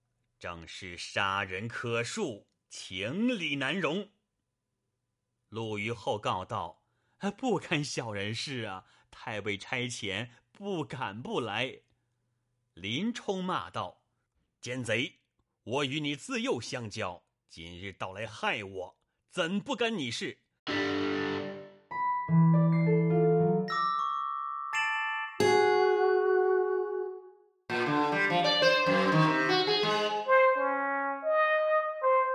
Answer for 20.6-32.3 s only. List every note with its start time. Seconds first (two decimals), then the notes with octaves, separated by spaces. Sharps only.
20.69 D3 G3
21.91 B5
22.28 E3
22.53 D5
22.72 C7
22.86 A4
23.10 F4
23.40 F#3
23.68 D6 E6 A#6
23.99 C#6
24.73 A5 A6 C7 D7 E7 F#7
25.40 F#4 G#4
27.70 A#2
27.86 D3
28.12 G3
28.30 F3
28.44 D5
28.62 C5
28.86 F#2
29.12 D#3
29.25 C3
29.49 F#4
29.67 G#4
29.83 G#3
30.27 C5
30.56 C#4
31.23 D#5
32.03 C5